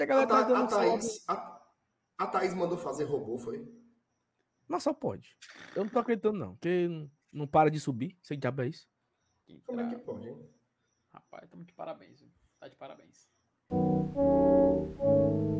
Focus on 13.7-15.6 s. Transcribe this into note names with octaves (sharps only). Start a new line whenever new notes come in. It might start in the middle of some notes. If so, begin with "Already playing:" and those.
Already playing: F#2 D#3 F#3 B3
D#2 D#3 F#3 A3 C#4
G#2 D#3 A3 C#4